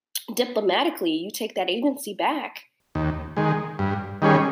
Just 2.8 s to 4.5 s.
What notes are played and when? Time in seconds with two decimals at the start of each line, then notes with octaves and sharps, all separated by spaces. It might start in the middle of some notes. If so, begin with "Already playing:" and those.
2.95 D#2
3.37 D#3 G#3
3.79 G2
4.22 D#3 G3 C#4 G#4